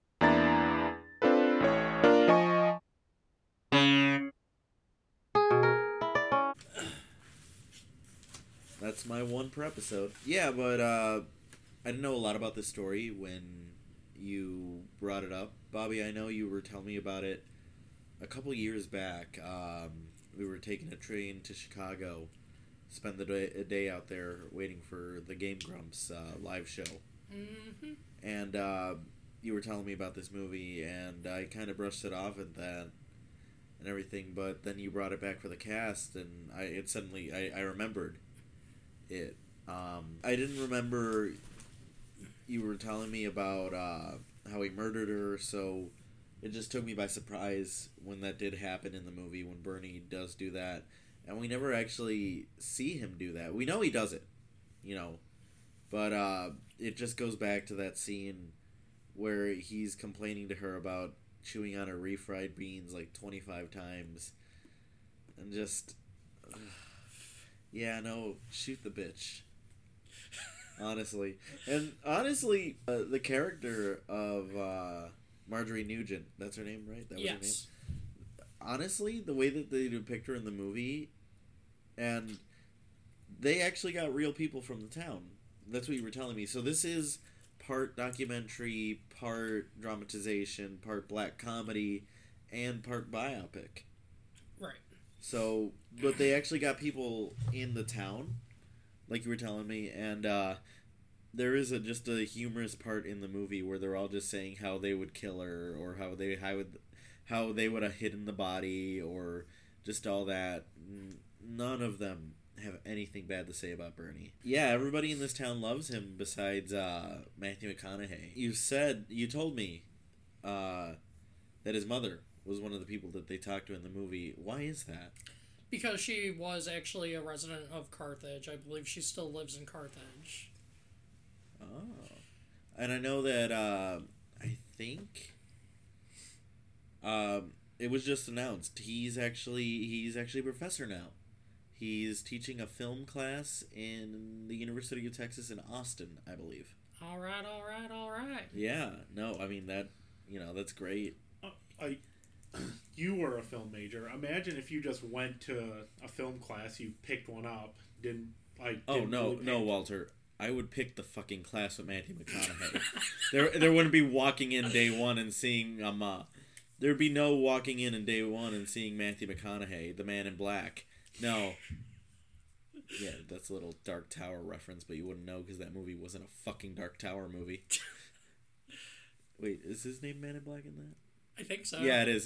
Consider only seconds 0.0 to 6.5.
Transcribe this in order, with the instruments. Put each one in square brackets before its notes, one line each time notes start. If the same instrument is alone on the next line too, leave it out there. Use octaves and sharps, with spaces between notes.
[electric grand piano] E2 A#3 D4 E4 A#5 A6
C4 D4 F4 A4 B4
A1 A2 C#5
A#3 D4 F4 A#4
F3 D#5 G#5 C#6
[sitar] C#3
[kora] G#4
B2
A#4
E4
D5
C#4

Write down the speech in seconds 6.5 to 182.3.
That's my one per episode. Yeah, but uh, I didn't know a lot about this story when you brought it up, Bobby. I know you were telling me about it a couple years back. Um, we were taking a train to Chicago, spent the day, a day out there waiting for the Game Grumps uh, live show, hmm and uh, you were telling me about this movie, and I kind of brushed it off at that and everything. But then you brought it back for the cast, and I it suddenly I, I remembered it. Um, I didn't remember you were telling me about uh, how he murdered her, so it just took me by surprise when that did happen in the movie when Bernie does do that, and we never actually see him do that. We know he does it, you know, but uh, it just goes back to that scene where he's complaining to her about chewing on her refried beans like 25 times and just. Yeah no shoot the bitch honestly and honestly uh, the character of uh, marjorie nugent that's her name right that was her name Yes. honestly, the way that they depict her in the movie, and they actually got real people from the town. That's what you were telling me. So this is part documentary, part dramatization, part black comedy, and part biopic. Right. So, but they actually got people in the town, like you were telling me, and uh, there is a just a humorous part in the movie where they're all just saying how they would kill her or how they how would how they would have hidden the body or just all that. None of them have anything bad to say about Bernie. Yeah, everybody in this town loves him besides uh, Matthew McConaughey. You said you told me uh, that his mother was one of the people that they talked to in the movie. Why is that? Because she was actually a resident of Carthage. I believe she still lives in Carthage. Oh, and I know that uh, I think um, it was just announced he's actually he's actually a professor now. He's teaching a film class in the University of Texas in Austin, I believe. All right, all right, all right. Yeah, no, I mean that you know that's great. Uh, I, you were a film major. Imagine if you just went to a film class, you picked one up, didn't like. Oh didn't no, really no, Walter. I would pick the fucking class with Matthew McConaughey. there, there wouldn't be walking in day one and seeing um. Uh, there'd be no walking in in day one and seeing Matthew McConaughey, the Man in Black. No. Yeah, that's a little Dark Tower reference, but you wouldn't know because that movie wasn't a fucking Dark Tower movie. Wait, is his name Man in Black in that? I think so. Yeah, it is.